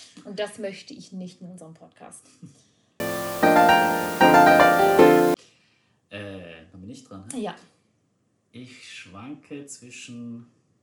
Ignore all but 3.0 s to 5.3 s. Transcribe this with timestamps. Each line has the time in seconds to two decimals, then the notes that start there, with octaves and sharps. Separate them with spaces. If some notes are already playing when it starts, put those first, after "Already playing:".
Already playing: A2 F3 C4 D5
3.42 F3 A#3 D4 D#5 G5
3.56 F5 A5
3.69 G5 A#5
4.21 D3 F3 C4 D#4 G5 A#5
4.34 F5 A5
4.46 D#5 G5
4.60 D5 F5
4.79 G4
4.98 D3 F3 C4 F4 A4